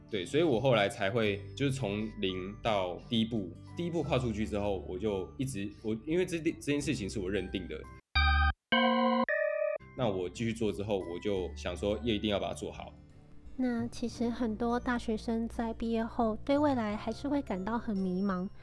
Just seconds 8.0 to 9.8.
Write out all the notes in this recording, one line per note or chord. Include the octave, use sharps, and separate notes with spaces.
D2 G5 D#6 G6
A#3 C5 F#5 B5 C6
D5 D#5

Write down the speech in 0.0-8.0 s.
对，所以我后来才会就是从零到第一步，第一步跨出去之后，我就一直我因为这这件事情是我认定的，